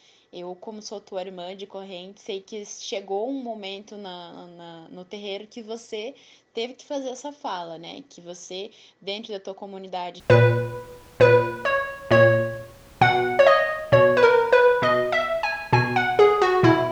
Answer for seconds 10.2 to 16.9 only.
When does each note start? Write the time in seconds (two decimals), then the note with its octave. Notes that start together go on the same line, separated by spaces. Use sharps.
10.30 A#2 B4
11.20 A#2 B4
11.65 C#5
12.11 A#2 C#5
13.01 B2 F#5
13.39 C#5
13.46 D#5
13.92 B2 C#5
14.17 B4
14.23 A#4
14.52 B4
14.82 B2 D#5
15.12 E5
15.43 G#5
15.73 B2 G#5
15.96 F#5
16.19 G#4
16.42 F#4
16.63 B2 E4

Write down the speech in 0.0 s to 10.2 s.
Eu, como sou tua irmã de corrente, sei que chegou um momento na, na, no terreiro que você teve que fazer essa fala, né? Que você, dentro da tua comunidade